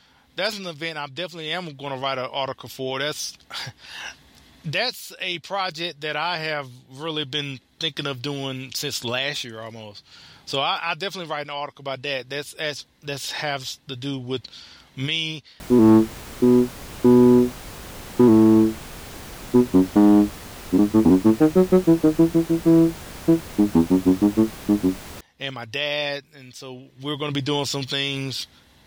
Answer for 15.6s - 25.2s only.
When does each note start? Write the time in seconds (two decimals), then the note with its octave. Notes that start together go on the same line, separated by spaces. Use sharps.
15.70 B2
15.79 A2
16.42 B2
17.04 B2
18.19 B2
18.28 A2
19.54 B2
19.74 F#2
19.95 G#2
20.73 F#2
20.78 G#2
20.94 A2
21.05 E2
21.09 F#2
21.25 A2
21.41 D#3
21.56 F#3
21.72 F#3
21.87 E3
22.03 D#3
22.19 E3
22.34 E3
22.50 E3
22.65 E3
23.28 E3
23.58 G#2
23.74 E2
23.90 F#2
24.06 F#2
24.21 G#2
24.37 A2
24.68 G#2
24.83 F#2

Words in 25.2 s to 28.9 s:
and my dad, and so we're going to be doing some things